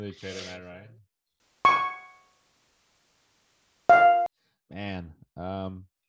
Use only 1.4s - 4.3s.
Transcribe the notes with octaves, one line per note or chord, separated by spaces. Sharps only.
C#6
F5